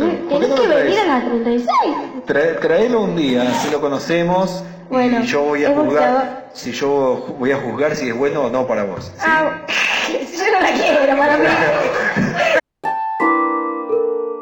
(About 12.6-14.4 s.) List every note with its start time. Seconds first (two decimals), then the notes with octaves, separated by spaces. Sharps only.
12.84 G5 A5
13.20 A#3 D4 E4 B4 C6 B6
13.89 A4 A#4